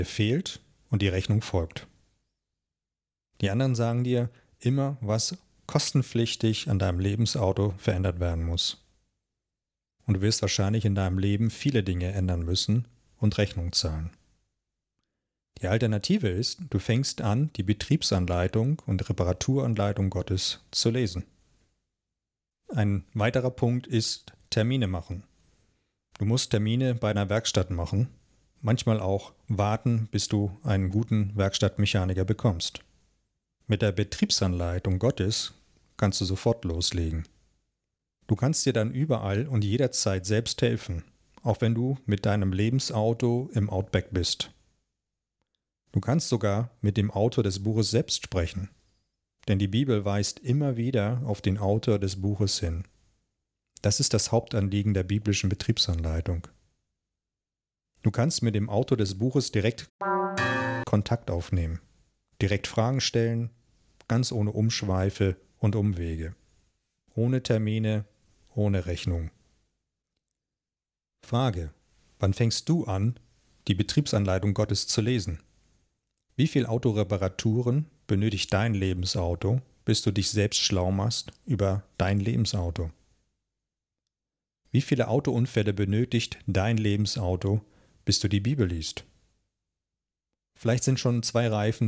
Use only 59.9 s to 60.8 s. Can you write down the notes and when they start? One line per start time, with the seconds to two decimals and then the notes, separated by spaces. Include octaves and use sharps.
60.01 F#3 G3
60.37 A#2 C4